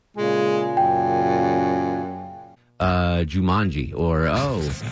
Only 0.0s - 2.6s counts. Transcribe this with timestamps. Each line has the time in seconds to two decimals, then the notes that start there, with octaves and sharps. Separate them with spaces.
0.17 A#2 C#3 G#3 G#5
0.77 F#2 G5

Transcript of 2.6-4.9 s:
Uh, Jumanji or oh,